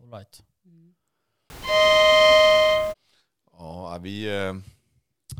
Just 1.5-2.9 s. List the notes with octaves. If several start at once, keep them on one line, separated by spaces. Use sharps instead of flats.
D#5 C6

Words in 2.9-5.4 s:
Ja, vi... eh,